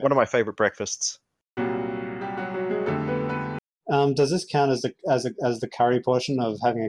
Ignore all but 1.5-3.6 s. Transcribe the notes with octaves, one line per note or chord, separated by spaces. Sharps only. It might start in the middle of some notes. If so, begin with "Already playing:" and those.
C2 A#2 F#3 G3 F#4
G3 G4
F#3 F#4
F#3 F#4
G#3 G#4
F2 D3 G3 A3 A4
B3 B4
B3 B4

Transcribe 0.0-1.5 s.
one of my favorite breakfasts.